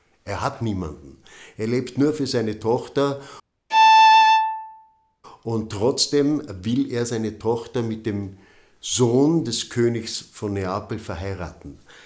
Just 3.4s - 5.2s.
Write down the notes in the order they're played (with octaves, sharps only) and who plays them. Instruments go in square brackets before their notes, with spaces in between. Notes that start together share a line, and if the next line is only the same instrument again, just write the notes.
[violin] A5